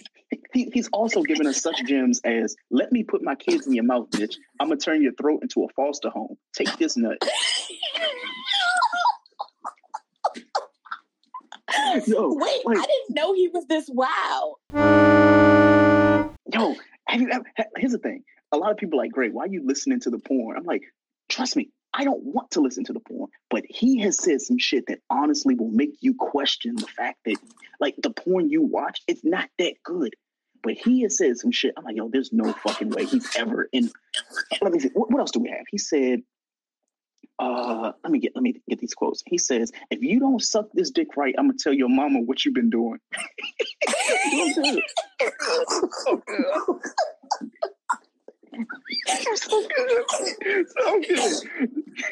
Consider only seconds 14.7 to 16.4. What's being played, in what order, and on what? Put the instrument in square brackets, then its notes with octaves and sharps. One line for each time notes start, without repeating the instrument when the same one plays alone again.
[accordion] G#2 D4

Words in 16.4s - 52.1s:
yo, have you ever, here's the thing. A lot of people are like, great, why are you listening to the porn? I'm like, trust me, I don't want to listen to the porn, but he has said some shit that honestly will make you question the fact that like the porn you watch, it's not that good. But he has said some shit. I'm like, yo, there's no fucking way he's ever in. Let me see. What, what else do we have? He said, uh, let me get let me get these quotes. He says, "If you don't suck this dick right, I'm gonna tell your mama what you've been doing." so good. So good.